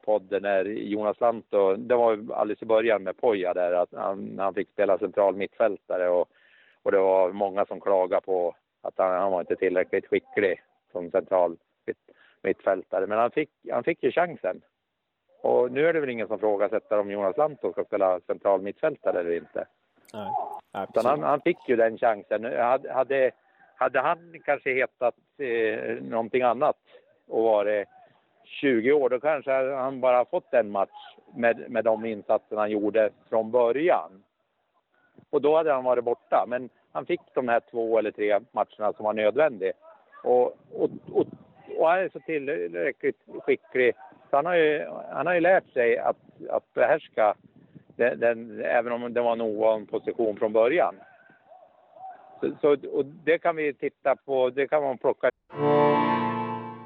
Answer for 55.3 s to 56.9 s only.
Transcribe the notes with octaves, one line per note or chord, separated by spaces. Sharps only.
A#2 D3 F3 A3 E4